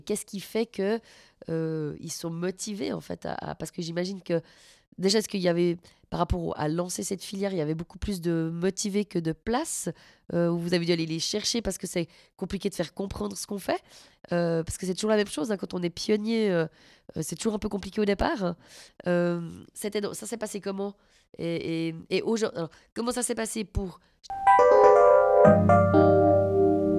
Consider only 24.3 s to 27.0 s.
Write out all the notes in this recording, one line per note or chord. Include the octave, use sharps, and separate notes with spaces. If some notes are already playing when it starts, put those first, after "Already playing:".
Already playing: G5
G5 B5
B4 D5
G#4 C5
B4 D5
D5 F5
G2 D3 F3 G#3 D#5 G5
D5 F5
D#4 G4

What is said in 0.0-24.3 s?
qu'est-ce qui fait que euh, sont motivés en fait à, Parce que j'imagine que déjà, est-ce qu'il y avait par rapport à lancer cette filière, il y avait beaucoup plus de motivés que de places euh, où vous avez dû aller les chercher parce que c'est compliqué de faire comprendre ce qu'on fait. Euh, parce que c'est toujours la même chose hein, quand on est pionnier, c'est toujours un peu compliqué au départ. ça s'est passé comment? Et, aujourd'hui, comment ça s'est passé pour je